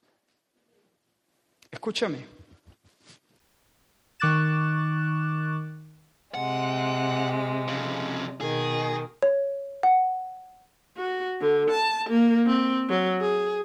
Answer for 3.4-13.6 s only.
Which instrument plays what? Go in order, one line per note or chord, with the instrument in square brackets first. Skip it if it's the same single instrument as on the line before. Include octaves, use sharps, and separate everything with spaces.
[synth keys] D#3 C#6 D6 F#6 A6 E7
[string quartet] C3 G#3 [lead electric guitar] F#5
[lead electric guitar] F2 C#3
[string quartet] B2 D#3 [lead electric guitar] G#4
[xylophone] C#5
F#5
[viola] F#4
D3
A5
A#3
C4
F#3
G#4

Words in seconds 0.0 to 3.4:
Escúchame.